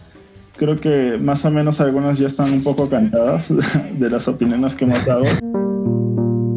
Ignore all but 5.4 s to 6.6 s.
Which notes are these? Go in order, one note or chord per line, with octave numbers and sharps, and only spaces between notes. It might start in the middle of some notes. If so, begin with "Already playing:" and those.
Already playing: A#3
G3
A#2
A#2